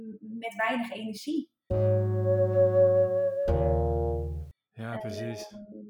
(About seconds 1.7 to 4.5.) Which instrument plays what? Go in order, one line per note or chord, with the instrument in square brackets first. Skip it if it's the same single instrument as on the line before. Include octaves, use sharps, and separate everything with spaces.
[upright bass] G#2 [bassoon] F#3 [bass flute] C#5
[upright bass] D#2 C#3 [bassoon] A#2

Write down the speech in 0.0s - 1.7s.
met weinig energie?